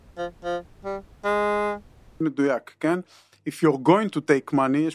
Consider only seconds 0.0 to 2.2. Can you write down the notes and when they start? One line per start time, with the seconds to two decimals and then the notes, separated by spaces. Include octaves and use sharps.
0.18 F3
0.45 F3
0.85 G3
1.25 G#3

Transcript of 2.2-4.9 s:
מדויק, כן? If you're going to take money, יש